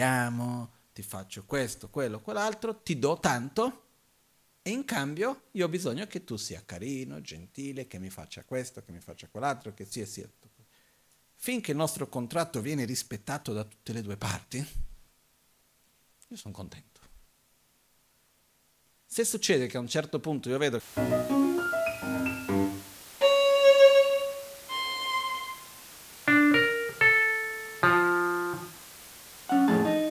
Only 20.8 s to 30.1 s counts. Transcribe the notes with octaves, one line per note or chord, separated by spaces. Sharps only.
B1
D#5
C#4
F4
F6
E5
D#7
G#1
F2
E7
G2
C#5
C6
D4
A#4
A4
F3
C#4 F#5
F2 A2 A3 G#4 A5
D#4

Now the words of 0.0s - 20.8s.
amo, ti faccio questo, quello, quell'altro, ti do tanto e in cambio io ho bisogno che tu sia carino, gentile, che mi faccia questo, che mi faccia quell'altro, che sia sia. Finché il nostro contratto viene rispettato da tutte le due parti, io sono contento. Se succede che a un certo punto io vedo